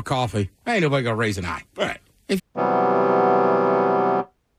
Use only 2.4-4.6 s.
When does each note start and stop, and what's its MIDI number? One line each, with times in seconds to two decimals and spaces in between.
2.56 4.20 48
2.56 4.20 52
2.56 4.20 54
2.56 4.20 55
2.56 4.20 59